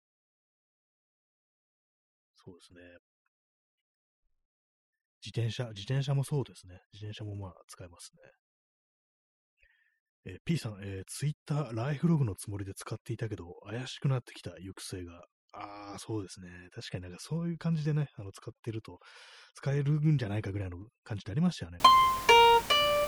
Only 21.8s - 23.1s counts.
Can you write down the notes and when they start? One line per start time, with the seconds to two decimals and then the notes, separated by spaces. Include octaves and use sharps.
21.84 C6
22.29 A#4
22.70 D5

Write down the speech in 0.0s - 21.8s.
そうですね。自転車、自転車もそうですね。自転車もまあ使えますね。えー、P さん、えー、Twitter ライフログのつもりで使っていたけど、怪しくなってきた行く末が。ああ、そうですね。確かになんかそういう感じでね、あの使ってると、使えるんじゃないかぐらいの感じってありましたよね。